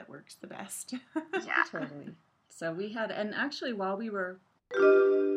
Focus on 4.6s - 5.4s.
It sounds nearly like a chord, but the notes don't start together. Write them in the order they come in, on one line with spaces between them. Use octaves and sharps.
B4 G4 F4 D4 D#5